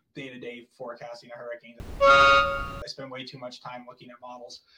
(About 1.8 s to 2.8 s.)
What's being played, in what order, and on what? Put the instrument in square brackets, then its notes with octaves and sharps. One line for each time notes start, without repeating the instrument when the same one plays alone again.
[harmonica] C#5
F6
D#6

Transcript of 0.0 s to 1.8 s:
day to day forecasting of hurricanes.